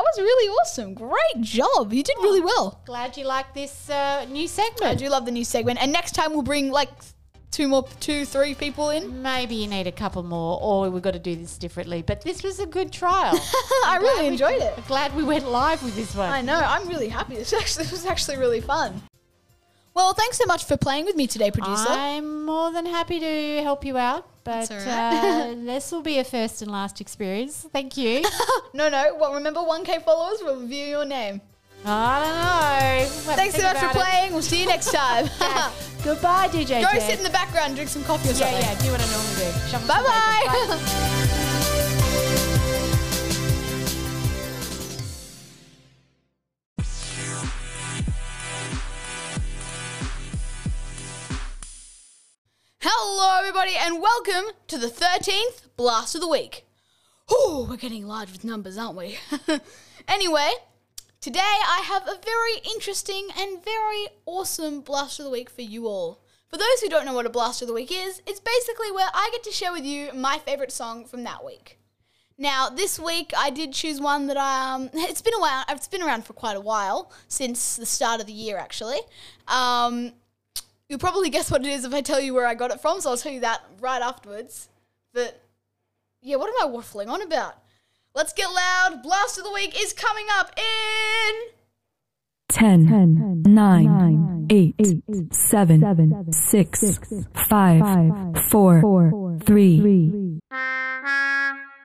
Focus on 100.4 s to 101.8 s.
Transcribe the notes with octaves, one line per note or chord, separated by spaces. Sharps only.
C4
C#4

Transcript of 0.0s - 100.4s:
was really awesome. Great job. You did really well. Glad you like this uh, new segment. I do love the new segment. And next time we'll bring like two more, two, three people in. Maybe you need a couple more, or we've got to do this differently. But this was a good trial. I really we- enjoyed it. I'm glad we went live with this one. I know. I'm really happy. This actually this was actually really fun. Well, thanks so much for playing with me today, producer. I'm more than happy to help you out, but That's all right. uh, this will be a first and last experience. Thank you. no, no. Well, remember, 1K followers will review your name. I don't know. We'll Thanks so much for it. playing. We'll see you next time. Goodbye, DJ. Go sit in the background, drink some coffee or Yeah, something. yeah. Do what I normally do. Some Bye bye. Hello, everybody, and welcome to the 13th Blast of the Week. Oh, we're getting large with numbers, aren't we? anyway, today I have a very interesting and very awesome Blast of the Week for you all. For those who don't know what a Blast of the Week is, it's basically where I get to share with you my favorite song from that week. Now, this week I did choose one that I, um, it's been a while, it's been around for quite a while, since the start of the year actually. Um, You'll probably guess what it is if I tell you where I got it from, so I'll tell you that right afterwards. But yeah, what am I waffling on about? Let's get loud. Blast of the week is coming up in 10, 9, 8, 7, 6, 5, 4, 3,